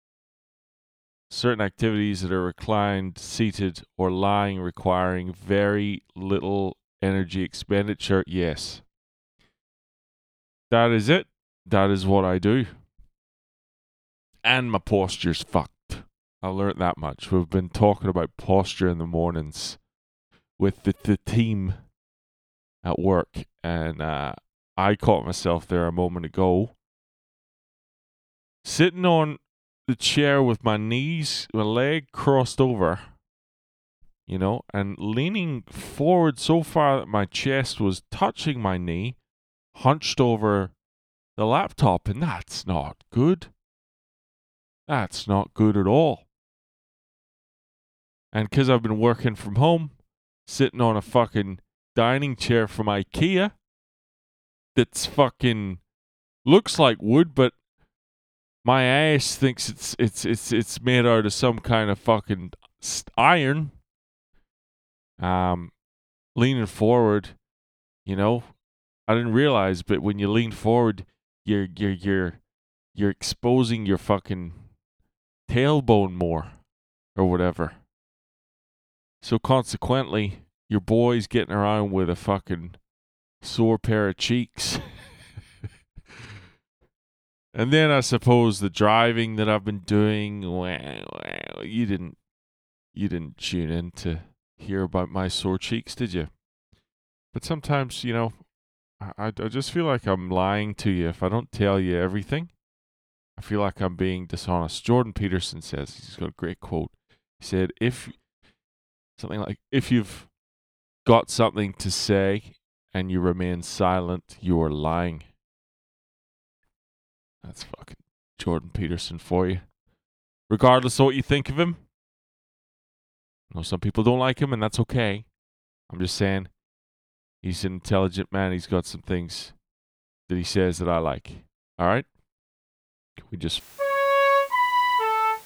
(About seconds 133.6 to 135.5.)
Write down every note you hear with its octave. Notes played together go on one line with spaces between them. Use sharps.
C#5
B5
A4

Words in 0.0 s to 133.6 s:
Certain activities that are reclined, seated, or lying requiring very little energy expenditure. Yes. That is it. That is what I do. And my posture's fucked. I learned that much. We've been talking about posture in the mornings with the, the team at work, and uh, I caught myself there a moment ago, sitting on the chair with my knees, my leg crossed over, you know, and leaning forward so far that my chest was touching my knee, hunched over the laptop, and that's not good. That's not good at all. And because I've been working from home, sitting on a fucking dining chair from IKEA that's fucking looks like wood, but my ass thinks it's it's it's it's made out of some kind of fucking iron. Um, leaning forward, you know, I didn't realize, but when you lean forward, you're you're you're you're exposing your fucking tailbone more, or whatever. So consequently, your boy's getting around with a fucking sore pair of cheeks. and then I suppose the driving that I've been doing, well, well, you didn't you didn't tune in to hear about my sore cheeks, did you? But sometimes, you know, I, I just feel like I'm lying to you if I don't tell you everything. I feel like I'm being dishonest. Jordan Peterson says, he's got a great quote. He said, if something like if you've got something to say and you remain silent, you are lying. That's fucking Jordan Peterson for you. Regardless of what you think of him. I know some people don't like him, and that's okay. I'm just saying he's an intelligent man. He's got some things that he says that I like. All right? Can we just